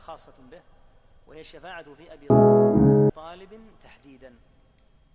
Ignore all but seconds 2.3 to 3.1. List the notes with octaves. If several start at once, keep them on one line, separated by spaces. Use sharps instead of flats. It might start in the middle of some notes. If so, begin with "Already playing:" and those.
Already playing: B2 G#3 C#4 E4 G#4
C#3 G#3 D#4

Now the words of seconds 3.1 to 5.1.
طالب تحديدا.